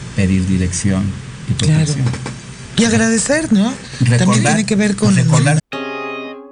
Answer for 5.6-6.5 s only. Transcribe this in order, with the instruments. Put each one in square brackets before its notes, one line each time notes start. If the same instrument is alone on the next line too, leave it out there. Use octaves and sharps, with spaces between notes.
[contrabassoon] C3 [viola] C4 G#4 [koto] C#4 [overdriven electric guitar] D#5